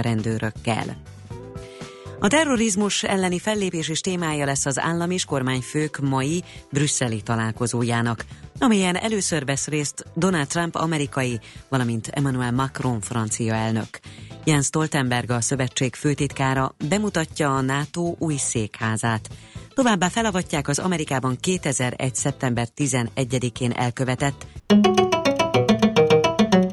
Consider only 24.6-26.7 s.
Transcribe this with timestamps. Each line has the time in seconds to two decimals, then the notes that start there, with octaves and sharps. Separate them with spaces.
24.70 G#3
24.85 F#4
24.98 F#4
25.13 E4
25.26 C#4
25.40 E4
25.54 B2
25.69 A3
25.83 A3
25.97 D#3
26.11 D#3
26.24 E4
26.39 A3
26.53 F#3